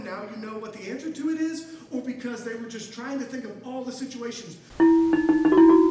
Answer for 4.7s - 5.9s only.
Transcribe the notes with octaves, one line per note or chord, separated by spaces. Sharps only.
E4
D#4
D#4
D#4
F#4
E4
F#4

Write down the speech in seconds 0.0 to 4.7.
now you know what the answer to it is, or because they were just trying to think of all the situations.